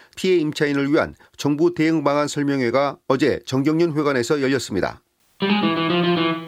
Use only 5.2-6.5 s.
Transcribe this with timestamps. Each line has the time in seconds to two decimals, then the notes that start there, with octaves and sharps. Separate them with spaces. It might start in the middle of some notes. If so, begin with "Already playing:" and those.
5.42 G3
5.50 G#3
5.63 E3
5.77 E3
5.90 F3
6.04 F3
6.17 E3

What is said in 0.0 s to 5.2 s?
피해 임차인을 위한 정부 대응 방안 설명회가 어제 정경련 회관에서 열렸습니다.